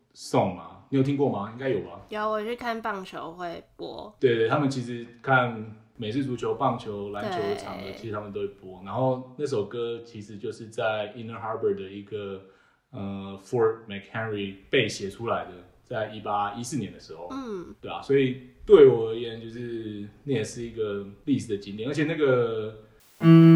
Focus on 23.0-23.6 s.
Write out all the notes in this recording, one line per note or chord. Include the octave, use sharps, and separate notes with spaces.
E3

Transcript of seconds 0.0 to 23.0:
Song 嘛，你有听过吗？应该有吧。有，我去看棒球会播。对对，他们其实看。美式足球、棒球、篮球场的，其实他们都会播。然后那首歌其实就是在 Inner Harbor 的一个 呃 Fort McHenry 被写出来的，在一八一四年的时候，嗯，对啊，所以对我而言，就是那也是一个历史的景点，而且那个